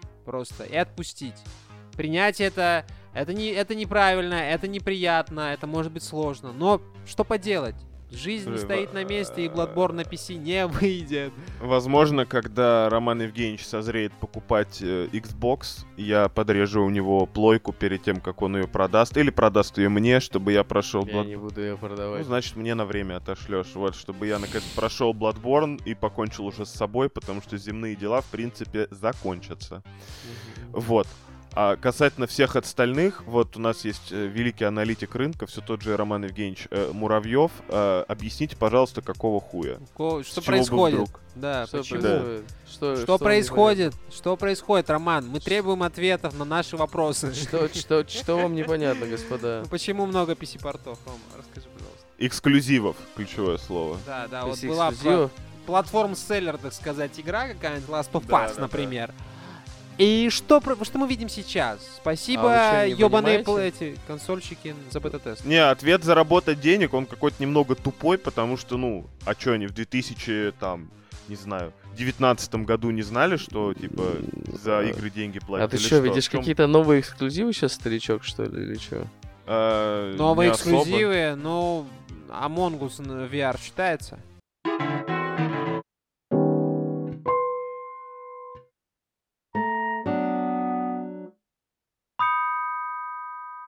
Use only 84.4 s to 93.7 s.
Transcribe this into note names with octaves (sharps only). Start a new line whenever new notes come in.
E4 G4 G#4
A2 C#3 E5
E2 C4 F#4
D3 D#3 A#3
A2 C#3
E2 A2 C3
D#3 G3 B3 C#4
B4 C6
A3 A#5
F#3 B3 D4
B5 D#6 G6 C#7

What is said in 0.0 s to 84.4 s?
просто и отпустить. Принять это, это, не, это неправильно, это неприятно, это может быть сложно. Но что поделать? Жизнь не стоит на месте, и Bloodborne на PC не выйдет. Возможно, когда Роман Евгеньевич созреет покупать э, Xbox, я подрежу у него плойку перед тем, как он ее продаст. Или продаст ее мне, чтобы я прошел Я не буду ее Ну, продавать. значит, мне на время отошлешь. Вот, чтобы я, наконец, прошел Bloodborne и покончил уже с собой, потому что земные дела, в принципе, закончатся. Вот. А касательно всех остальных, вот у нас есть э, великий аналитик рынка, все тот же Роман Евгеньевич э, Муравьев. Э, объясните, пожалуйста, какого хуя? Ко- С Что происходит? вдруг? Да, Что почему? происходит? Что, Что, вам происходит? Что происходит, Роман? Мы требуем ответов на наши вопросы. Что, что, что вам непонятно, господа? Ну, Почему много PC-портов, Рома? Расскажи, пожалуйста. Эксклюзивов, ключевое слово. Да, да, вот была платформ-селлер, так сказать, игра какая-нибудь, Last of Да, Us, да, например. И что, про- что мы видим сейчас? Спасибо, А что, ебаные эти консольщики за бета-тест. Не, ответ заработать денег, он какой-то немного тупой, потому что, ну, а чё они в 2000, там, не знаю, 19 году не знали, что, типа, за игры деньги платят? А ты что, видишь В чём- какие-то новые эксклюзивы сейчас, старичок, что ли, или что? Э, Новые не особо. эксклюзивы, ну, Among Us VR считается?